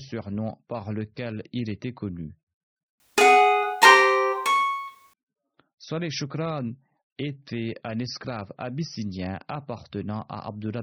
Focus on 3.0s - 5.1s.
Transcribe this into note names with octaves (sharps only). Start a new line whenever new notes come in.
G#4 F#5
G4 C5 A#5 C6
C#6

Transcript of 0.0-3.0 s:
surnom par lequel il était connu.